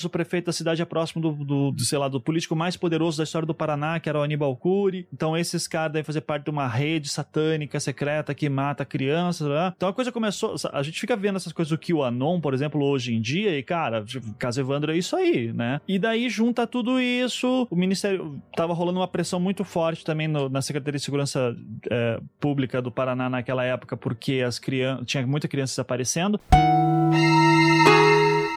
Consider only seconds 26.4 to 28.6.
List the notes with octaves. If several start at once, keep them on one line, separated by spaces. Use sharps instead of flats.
D#3 E4 F#5
A#5 E6 C7
F#4 G#4